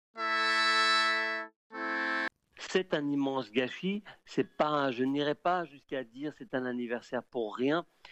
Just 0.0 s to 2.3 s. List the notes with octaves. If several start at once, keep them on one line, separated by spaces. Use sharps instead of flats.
A3 E4 A4 E5
A3 C4 E4 A4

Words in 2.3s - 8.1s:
C'est un immense gâchis. C'est pas, je n'irai pas jusqu'à dire c'est un anniversaire pour rien.